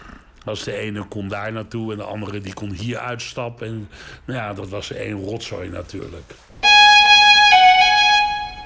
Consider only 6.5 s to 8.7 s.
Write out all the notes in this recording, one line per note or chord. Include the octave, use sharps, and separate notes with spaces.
G#5
G#5
F#5
G#5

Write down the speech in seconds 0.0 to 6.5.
Als de ene kon daar naartoe en de andere die kon hier uitstappen. En nou ja, dat was één rotzooi natuurlijk.